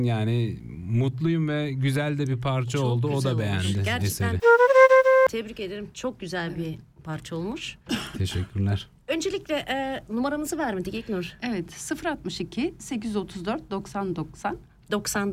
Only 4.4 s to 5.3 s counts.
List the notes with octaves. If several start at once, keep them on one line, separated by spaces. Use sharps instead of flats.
A#4
B4
C#5
C5
C5
C5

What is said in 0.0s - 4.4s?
Yani mutluyum ve güzel de bir parça Çok oldu. O da olmuş. beğendi Gerçekten eseri.